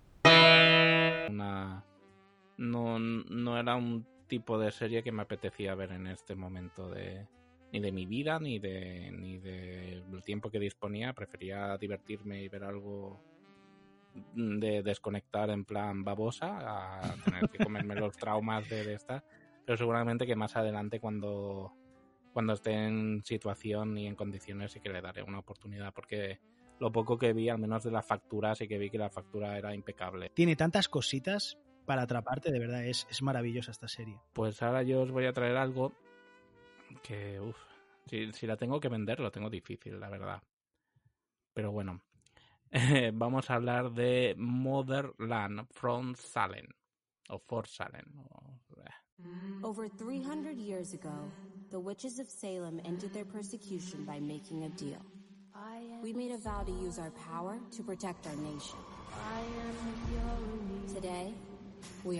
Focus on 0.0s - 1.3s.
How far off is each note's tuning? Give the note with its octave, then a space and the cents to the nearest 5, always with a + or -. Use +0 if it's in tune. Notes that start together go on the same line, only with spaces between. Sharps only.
E3 -15 D#5 +0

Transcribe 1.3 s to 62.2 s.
una... No, no era un tipo de serie que me apetecía ver en este momento de ni de mi vida ni de ni del tiempo que disponía. Prefería divertirme y ver algo de desconectar en plan babosa a tener que comerme los traumas de, de, esta. Pero seguramente que más adelante cuando cuando esté en situación y en condiciones sí que le daré una oportunidad porque lo poco que vi, al menos de la factura, sí que vi que la factura era impecable. Tiene tantas cositas para atraparte, de verdad, es, es maravillosa esta serie. Pues ahora yo os voy a traer algo que, uff, si, la tengo que vender, lo tengo difícil, la verdad. Pero bueno, vamos a hablar de Motherland from Salem, o For Salem. Eh. Over 300 years ago, the witches of Salem ended their persecution by making a deal. We made a vow to use our power to protect our nation. Today, we